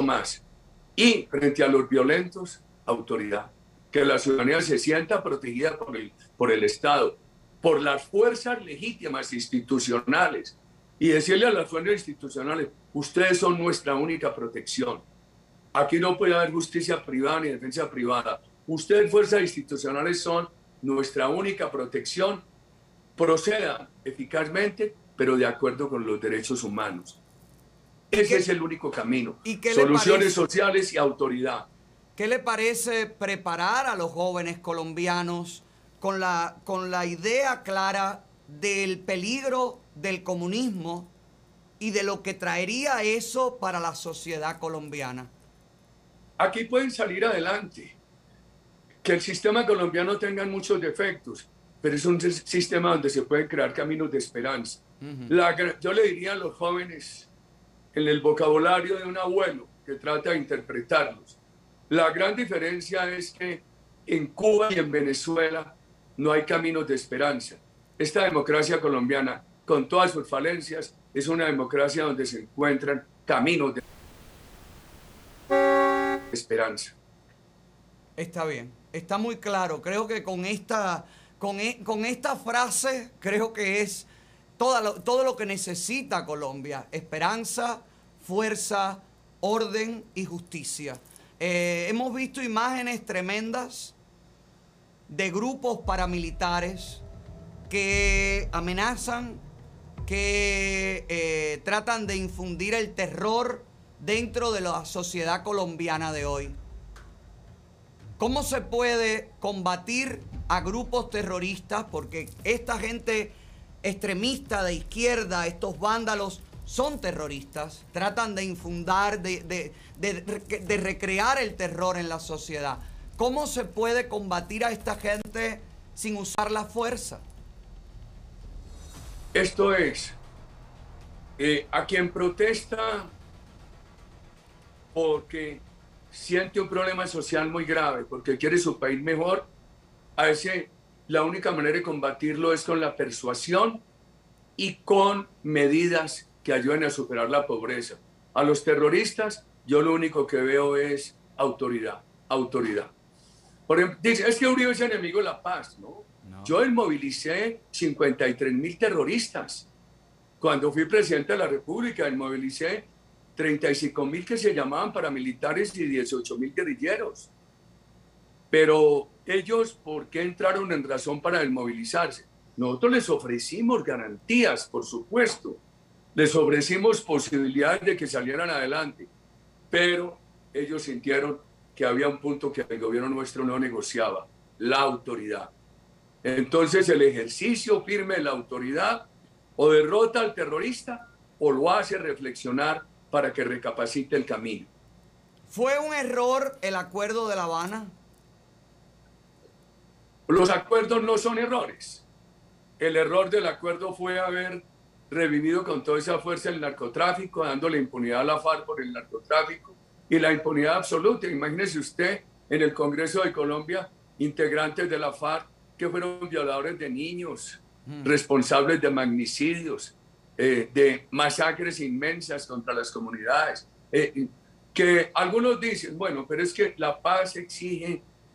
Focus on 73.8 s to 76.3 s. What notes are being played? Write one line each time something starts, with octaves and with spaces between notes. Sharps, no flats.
C#4 G4 C#5